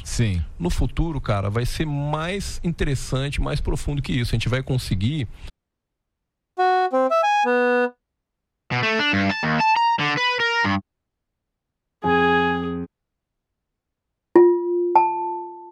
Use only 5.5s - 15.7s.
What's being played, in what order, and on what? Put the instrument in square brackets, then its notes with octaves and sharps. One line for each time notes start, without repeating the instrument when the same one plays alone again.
[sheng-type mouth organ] F#4
C4
E5
G#5
B3
[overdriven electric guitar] B2
A3
D4
G2
A5
D#2
A5
A#5
D3
B4
A#4
G2
[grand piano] F2 [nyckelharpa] G#4 [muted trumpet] G#5
[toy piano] F4
A5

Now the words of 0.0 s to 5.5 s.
Sim. No futuro, cara, vai ser mais interessante, mais profundo que isso. A gente vai conseguir